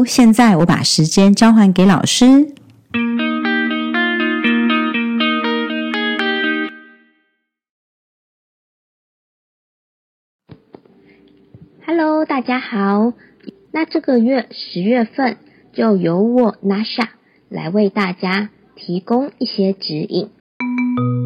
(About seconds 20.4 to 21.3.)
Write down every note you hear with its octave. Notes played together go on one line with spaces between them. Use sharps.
B3
B3
B2